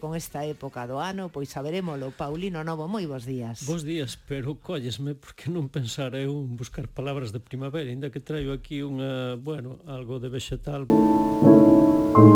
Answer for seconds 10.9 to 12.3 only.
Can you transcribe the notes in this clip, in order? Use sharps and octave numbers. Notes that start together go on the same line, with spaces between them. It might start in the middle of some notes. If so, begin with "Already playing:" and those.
Already playing: D#3 A3 C#4 E4 A5
D#3 A3 C#4 E4
A2 G#3 D#4 C6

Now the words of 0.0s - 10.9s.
con esta época do ano? Pois saberémolo. Paulino Novo, moi bons días. Bos días, pero collesme porque non pensar eu en buscar palabras de primavera, ainda que traio aquí unha, bueno, algo de vegetal